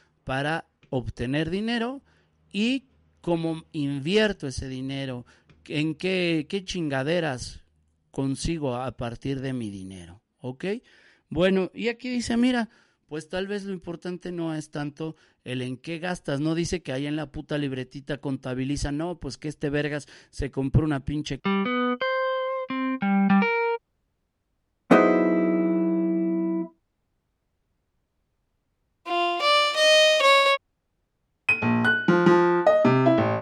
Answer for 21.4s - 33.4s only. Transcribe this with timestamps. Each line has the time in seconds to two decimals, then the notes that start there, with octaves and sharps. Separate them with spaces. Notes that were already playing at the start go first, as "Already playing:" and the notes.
21.45 G3
21.65 B3
22.01 C5
22.70 C4
23.02 G3
23.30 G3
23.42 A#4
24.91 F#3 B3 D#4 E4 G#4 C5
29.07 F4
29.41 D5
29.76 D#5
30.22 C#5
31.49 D#7
31.62 A#1
31.85 F#6
32.08 F3
32.26 F3
32.67 D#5
32.85 C3
33.06 E4
33.18 A1